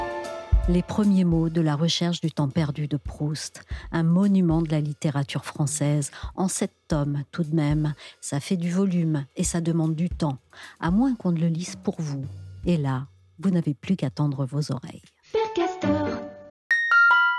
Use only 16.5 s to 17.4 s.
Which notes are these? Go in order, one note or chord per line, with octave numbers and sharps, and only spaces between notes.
A#6
F6
B5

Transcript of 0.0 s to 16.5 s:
Les premiers mots de la recherche du temps perdu de Proust, un monument de la littérature française, en sept tomes tout de même. Ça fait du volume et ça demande du temps, à moins qu'on ne le lise pour vous. Et là, vous n'avez plus qu'à tendre vos oreilles. Père Castor,